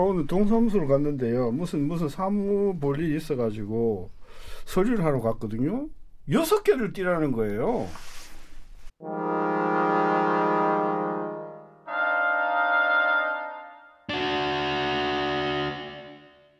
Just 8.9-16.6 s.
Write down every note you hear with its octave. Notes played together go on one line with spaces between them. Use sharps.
D#3 F3 G3 G#3
C4 D4 D#4 F5
D4 F#4